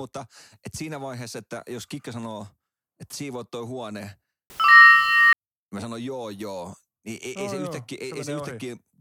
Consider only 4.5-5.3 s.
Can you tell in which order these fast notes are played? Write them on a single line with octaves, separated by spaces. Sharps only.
E6 D6 A#6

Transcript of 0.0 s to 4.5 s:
mutta että siinä vaiheessa, että jos Kikka sanoo, että siivoat toi huone,